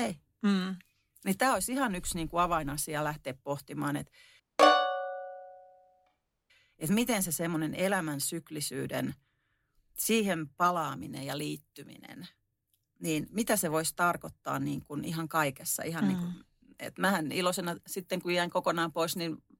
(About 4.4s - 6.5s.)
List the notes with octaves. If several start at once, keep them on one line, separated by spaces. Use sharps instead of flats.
C#5 D5 F#5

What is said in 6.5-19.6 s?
että miten se semmoinen elämän syklisyyden, siihen palaaminen ja liittyminen, niin mitä se voisi tarkoittaa niin kuin ihan kaikessa. Ihan Mm. niin kuin, että mähän iloisena sitten kun jäin kokonaan pois, niin